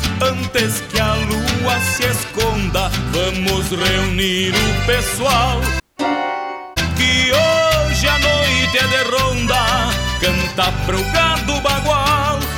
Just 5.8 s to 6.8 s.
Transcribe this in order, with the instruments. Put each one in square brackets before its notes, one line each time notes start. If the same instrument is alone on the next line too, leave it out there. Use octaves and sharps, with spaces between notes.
[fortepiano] D4 F5 [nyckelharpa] F#4 F#5 [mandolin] G4 C5 A#5